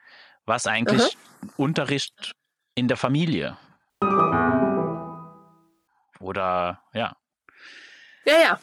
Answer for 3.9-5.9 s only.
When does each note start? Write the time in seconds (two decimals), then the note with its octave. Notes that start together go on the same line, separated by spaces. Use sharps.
4.02 G3 D#6
4.10 D6
4.17 E3 D#6
4.32 E2
4.47 C3
4.62 G3
4.77 E3